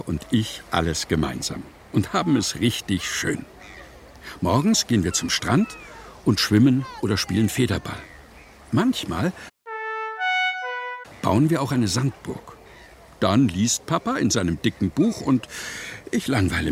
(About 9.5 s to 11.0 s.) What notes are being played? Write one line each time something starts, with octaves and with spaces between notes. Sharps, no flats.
A4
F#5
B4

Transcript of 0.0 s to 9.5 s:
und ich alles gemeinsam und haben es richtig schön. Morgens gehen wir zum Strand und schwimmen oder spielen Federball. Manchmal